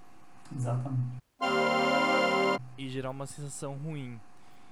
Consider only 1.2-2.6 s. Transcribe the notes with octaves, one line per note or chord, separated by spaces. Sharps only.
D#2 G3 C4 F5 C6 F6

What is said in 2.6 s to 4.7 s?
e gerar uma sensação ruim.